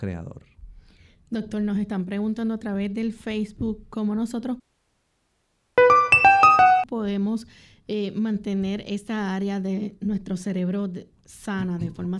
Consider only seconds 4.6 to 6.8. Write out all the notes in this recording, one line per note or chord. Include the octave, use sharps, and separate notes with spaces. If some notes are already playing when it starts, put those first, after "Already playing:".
B4
D6
E7
G5
D#6
F#5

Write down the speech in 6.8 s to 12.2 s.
podemos eh, mantener esa área de nuestro cerebro sana, de forma